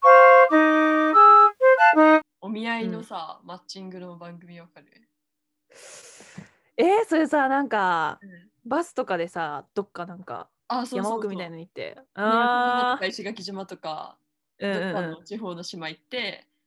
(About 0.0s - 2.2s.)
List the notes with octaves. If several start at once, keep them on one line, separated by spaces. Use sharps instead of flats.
C5 F5 C#6
D#4 D6
G#4 E6
C5
F5 A5 F#6
D#4